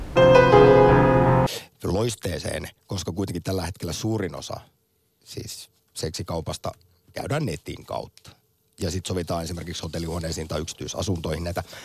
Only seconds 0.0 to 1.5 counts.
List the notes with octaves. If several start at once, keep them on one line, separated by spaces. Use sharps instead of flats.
D2 C3 F3 C5
B4
D2 C3 F3 G#4
D2 C3 F3
C3 F3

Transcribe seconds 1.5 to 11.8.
loisteeseen, koska kuitenkin tällä hetkellä suurin osa siis seksikaupasta käydään netin kautta ja sitten sovitaan esimerkiksi hotellihuoneisiin tai yksityisasuntoihin näitä